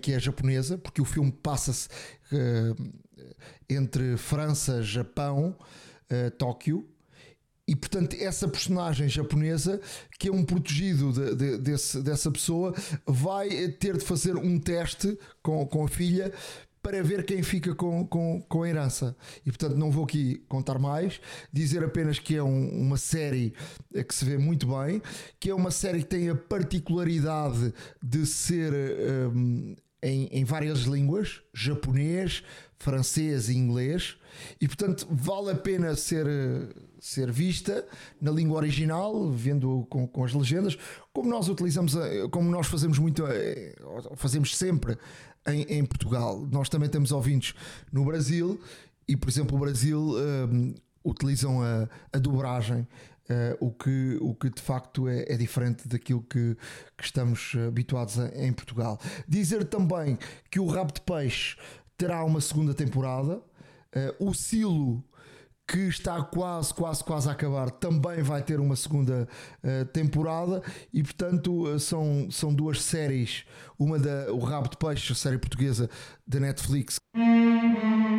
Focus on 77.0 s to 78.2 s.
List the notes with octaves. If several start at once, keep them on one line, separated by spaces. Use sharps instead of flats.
A#3
A3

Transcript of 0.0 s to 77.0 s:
que é japonesa, porque o filme passa-se uh, entre França, Japão, Tóquio. E portanto, essa personagem japonesa, que é um protegido de, de, desse, dessa pessoa, vai ter de fazer um teste com, com a filha para ver quem fica com, com, com a herança. E portanto, não vou aqui contar mais, dizer apenas que é um, uma série que se vê muito bem, que é uma série que tem a particularidade de ser. Um, em, em, várias línguas, japonês, francês e inglês, e portanto vale a pena ser, ser vista na língua original, vendo com, com as legendas, como nós utilizamos, como nós fazemos muito, eh, fazemos sempre em, em Portugal. Nós também temos ouvintes no Brasil, e por exemplo, o Brasil um, utilizam a, a dobragem Uh, o, que, o que de facto é, é diferente daquilo que, que estamos habituados a, em Portugal. Dizer também que o Rabo de Peixe terá uma segunda temporada, uh, o Silo. Que está quase, quase, quase a acabar, também vai ter uma segunda uh, temporada e, portanto, são, são duas séries. Uma da O Rabo de Peixe, a série portuguesa da Netflix,